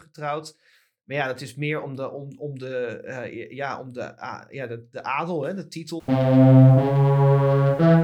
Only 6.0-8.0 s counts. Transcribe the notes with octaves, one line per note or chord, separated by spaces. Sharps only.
C3
C#3
E3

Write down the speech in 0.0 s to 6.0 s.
getrouwd. Maar ja, dat is meer om de, om, om de, eh, ja, om de, ja, de, de adel, hè, de titel.